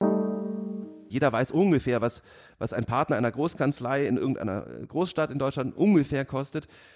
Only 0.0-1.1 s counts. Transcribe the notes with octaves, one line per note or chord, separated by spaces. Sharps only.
G3 A3 D#4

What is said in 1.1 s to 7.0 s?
Jeder weiß ungefähr, was, was ein Partner einer Großkanzlei in irgendeiner Großstadt in Deutschland ungefähr kostet.